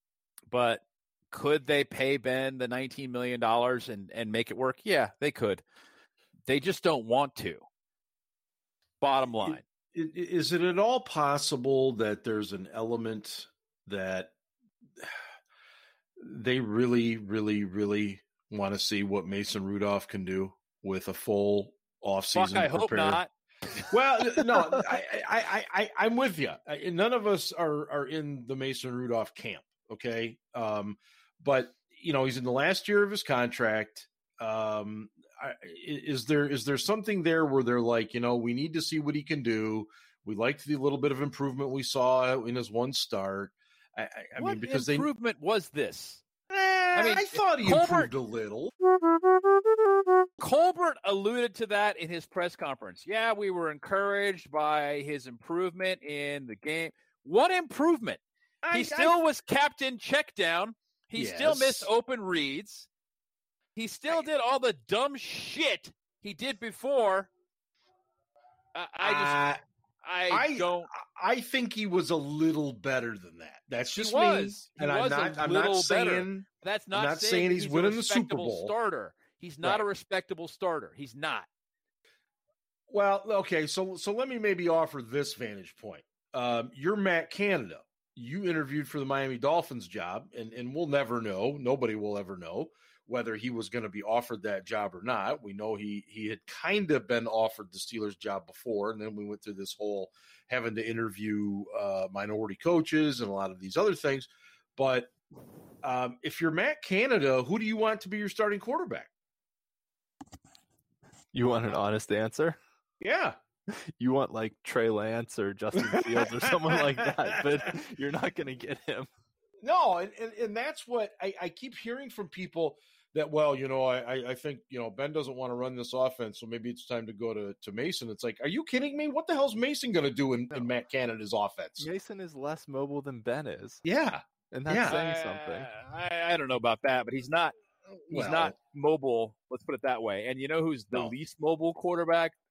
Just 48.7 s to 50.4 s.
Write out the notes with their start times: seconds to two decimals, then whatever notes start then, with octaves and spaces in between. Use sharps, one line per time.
48.81 F#4
49.02 E4
49.22 F#4
49.43 G4
49.65 A4
49.77 A4
49.86 G4
50.06 F#4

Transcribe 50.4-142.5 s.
Colbert alluded to that in his press conference. Yeah, we were encouraged by his improvement in the game. What improvement? I, he still I, was captain check down. He yes. still missed open reads. He still I, did all the dumb shit he did before. I, I just, uh, I, I, don't. I think he was a little better than that. That's just he was. me. and I'm not. I'm not saying. Better. That's not, not saying, saying he's, he's winning the Super Bowl. Starter. He's not right. a respectable starter. He's not. Well, okay. So, so let me maybe offer this vantage point. Um, you're Matt Canada. You interviewed for the Miami Dolphins job, and and we'll never know. Nobody will ever know whether he was going to be offered that job or not. We know he he had kind of been offered the Steelers job before, and then we went through this whole having to interview uh, minority coaches and a lot of these other things. But um, if you're Matt Canada, who do you want to be your starting quarterback? You want an honest answer? Yeah. You want like Trey Lance or Justin Fields or someone like that, but you're not going to get him. No, and, and, and that's what I, I keep hearing from people that well, you know, I I think you know Ben doesn't want to run this offense, so maybe it's time to go to to Mason. It's like, are you kidding me? What the hell's Mason going to do in, no. in Matt Canada's offense? Mason is less mobile than Ben is. Yeah, and that's yeah. saying something. I, I, don't know about that, but he's not he's well, not mobile. Let's put it that way. And you know who's the no. least mobile quarterback?